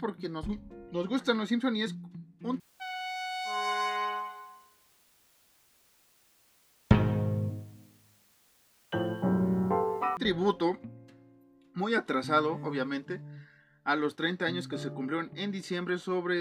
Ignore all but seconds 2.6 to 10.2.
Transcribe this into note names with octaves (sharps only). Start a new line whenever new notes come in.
F#5
G#3 C6
G#2 B2 D#3
A2 F3 G6 F#7
B1 F#2 A2 G3
G4 A4 B4 F5 G5 C6
F#5 B5 D6 E6 A#6 D#7